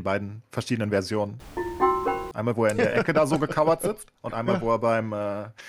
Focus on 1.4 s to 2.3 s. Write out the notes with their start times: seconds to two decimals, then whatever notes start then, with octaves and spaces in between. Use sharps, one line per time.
1.57 E4 F4
1.80 E4 F#4 G5 C6 E6
2.05 G4 A#4 C5 G5 B5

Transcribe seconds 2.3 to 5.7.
Einmal, wo er in der Ecke da so gekauert sitzt und einmal, wo er beim äh,